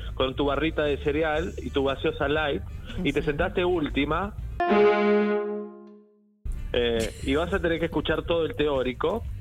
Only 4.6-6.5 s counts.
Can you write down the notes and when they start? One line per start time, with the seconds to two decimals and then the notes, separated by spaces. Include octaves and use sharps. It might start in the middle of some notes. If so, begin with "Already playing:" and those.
Already playing: F4
4.70 G#3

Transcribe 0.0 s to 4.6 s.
con tu barrita de cereal y tu gaseosa light y te sentaste última